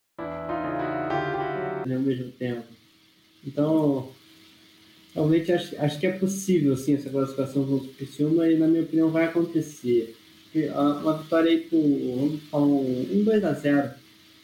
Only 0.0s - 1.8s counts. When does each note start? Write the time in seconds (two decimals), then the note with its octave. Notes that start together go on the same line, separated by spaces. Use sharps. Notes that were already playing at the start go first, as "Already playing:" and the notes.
0.18 E2 D4 E4
0.49 D#4 F4
0.64 C#3
0.79 E4 F#4
1.10 D3 F4 G4
1.34 G4
1.40 E4 F#4
1.55 F#3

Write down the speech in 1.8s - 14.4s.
né, ao mesmo tempo então, realmente acho, acho que é possível assim, essa classificação contra o Criciúma e, na minha opinião, vai acontecer. Uma vitória aí vamos falar, um 2x0.